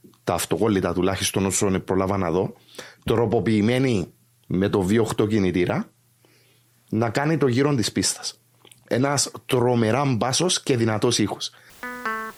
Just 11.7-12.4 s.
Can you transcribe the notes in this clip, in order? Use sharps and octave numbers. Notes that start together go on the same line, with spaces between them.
B3
A3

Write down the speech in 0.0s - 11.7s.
τα αυτοκόλλητα τουλάχιστον όσο προλάβα να δω, τροποποιημένη με το V8 κινητήρα, να κάνει το γύρο της πίστας. Ένας τρομερά μπάσος και δυνατός ήχος.